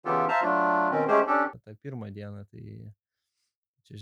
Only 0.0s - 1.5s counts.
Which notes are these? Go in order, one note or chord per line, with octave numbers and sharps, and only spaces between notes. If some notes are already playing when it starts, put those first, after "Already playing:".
C#3 E3 B3 F4 G4 A4
C5 E5 F5 A5 A#5
F#3 A3 D4 F4
B2 D#3 C4 C#4
G#3 A3 C#4 G4 G#4 C5
C#4 D4 G4 A4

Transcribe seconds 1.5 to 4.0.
tą pirmą dieną, tai čia,